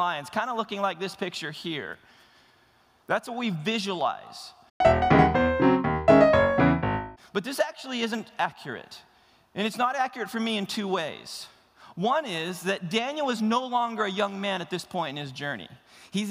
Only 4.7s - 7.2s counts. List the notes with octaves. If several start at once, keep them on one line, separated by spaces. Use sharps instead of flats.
F#5
E1 E5
F#5
D#2 C#3 E3 G#3
F#5
E2 C5
C#3 F#3 C4
D#2
D#3 G#3 C#4 E5
D#5
F#1 C#5
E2 C#3 E3
G#1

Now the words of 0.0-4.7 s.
lions, kind of looking like this picture here. That's what we visualize.